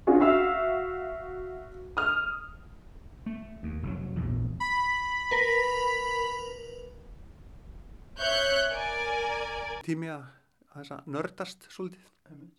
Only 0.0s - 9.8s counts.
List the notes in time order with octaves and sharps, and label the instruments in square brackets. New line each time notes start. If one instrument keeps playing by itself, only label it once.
[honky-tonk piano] C#4 D4 F4 F#4 G#4
F#4 E5 F5 E6
D#6 F6
[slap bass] A3
D#2
F1 A2 F#3
A#1 E2
[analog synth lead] B5
[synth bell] A#4 B4
[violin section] C#5 E5 F#6 G6
A#4 D5 G#5